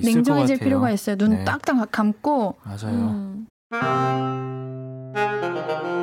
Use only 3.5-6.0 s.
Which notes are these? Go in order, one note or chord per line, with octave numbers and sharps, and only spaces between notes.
A#3
C3 C4
G#3
F3
D#3
D#3
F3